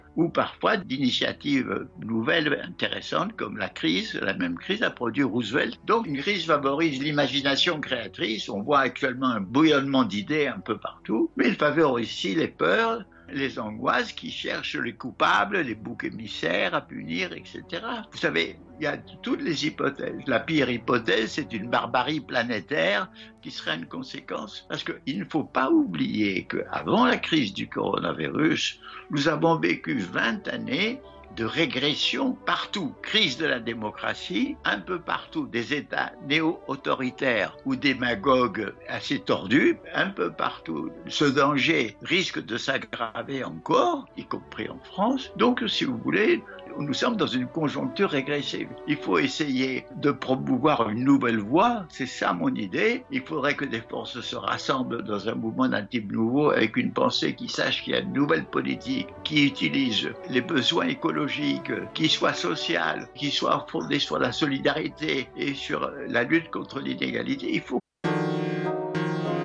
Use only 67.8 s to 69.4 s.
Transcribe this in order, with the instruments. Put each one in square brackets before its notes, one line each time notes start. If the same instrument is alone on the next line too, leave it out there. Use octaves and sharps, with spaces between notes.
[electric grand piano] D#3 F3 [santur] D4 F#4 A4 D5
[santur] F#3 A#3 D#4
[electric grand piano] D#3 F3
[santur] G#3 C#4 F4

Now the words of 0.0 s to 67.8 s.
ou parfois d'initiatives nouvelles intéressantes comme la crise, la même crise a produit Roosevelt. Donc une crise favorise l'imagination créatrice, on voit actuellement un bouillonnement d'idées un peu partout, mais il favorise aussi les peurs, les angoisses qui cherchent les coupables, les boucs émissaires à punir, etc. Vous savez, il y a toutes les hypothèses. La pire hypothèse, c'est une barbarie planétaire qui serait une conséquence. Parce qu'il ne faut pas oublier qu'avant la crise du coronavirus, nous avons vécu 20 années de régression partout. Crise de la démocratie, un peu partout, des États néo-autoritaires ou démagogues assez tordus, un peu partout. Ce danger risque de s'aggraver encore, y compris en France. Donc, si vous voulez, nous sommes dans une conjoncture régressive. Il faut essayer de promouvoir une nouvelle voie, c'est ça mon idée. Il faudrait que des forces se rassemblent dans un mouvement d'un type nouveau avec une pensée qui sache qu'il y a une nouvelle politique qui utilise les besoins écologiques, qui soit sociale, qui soit fondée sur la solidarité et sur la lutte contre l'inégalité. Il faut